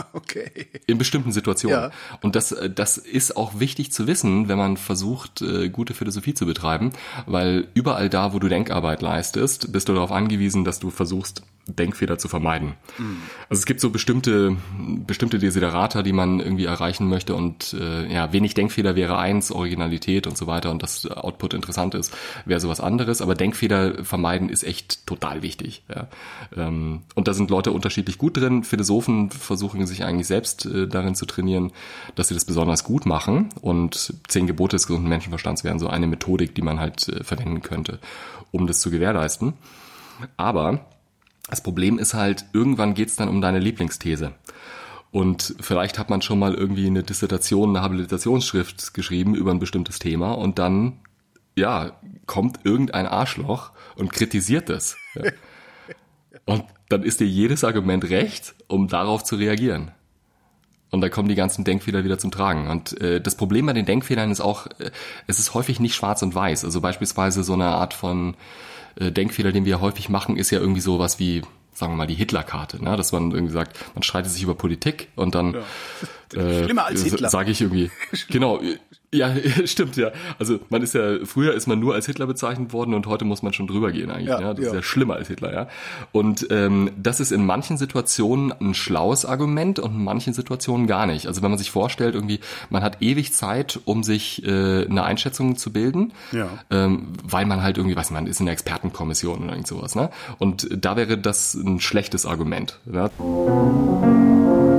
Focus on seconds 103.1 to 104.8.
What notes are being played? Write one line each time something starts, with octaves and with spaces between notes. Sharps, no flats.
F2
F3
B2 B3
C#2
C#2
F#3
C#3 A#3
F#2
F#2
F3
C#3